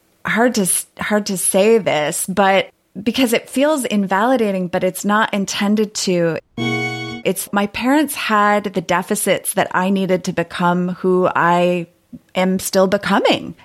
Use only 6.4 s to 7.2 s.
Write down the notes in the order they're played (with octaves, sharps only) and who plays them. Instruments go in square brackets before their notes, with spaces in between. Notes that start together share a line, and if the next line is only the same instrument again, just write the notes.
[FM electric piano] B2 E4 G#4 [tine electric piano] A#3 [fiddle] F#5 C#6